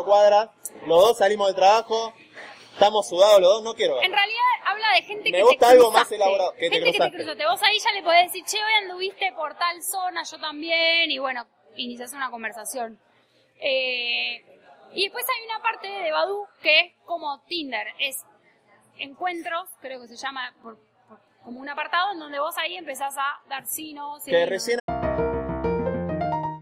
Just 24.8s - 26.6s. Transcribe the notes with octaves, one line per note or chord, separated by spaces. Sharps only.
C2 F5
C2 D#5
C2 A#4
C2
C2
F2 A#4
F2
C5
F2
D#3 D#5
D#3 F5
A#5
A#5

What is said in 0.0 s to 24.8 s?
cuadras. Los dos salimos del trabajo. Estamos sudados los dos, no quiero ver. En realidad habla de gente Me que gusta te algo cruzaste. más elaborado, que te gente que te cruzaste. Vos ahí ya le podés decir, che, hoy anduviste por tal zona, yo también, y bueno, iniciás una conversación. Eh, y después hay una parte de Badu que es como Tinder, es encuentros, creo que se llama por- como un apartado en donde vos ahí empezás a dar sí, no, sí, Que recién